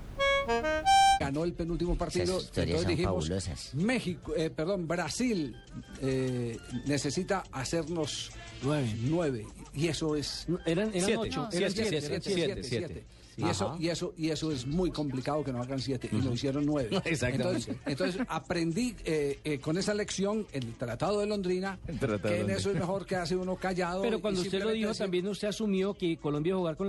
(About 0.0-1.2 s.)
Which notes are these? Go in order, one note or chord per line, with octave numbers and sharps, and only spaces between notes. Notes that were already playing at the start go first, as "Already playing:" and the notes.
C#5
A#3
D#4
G5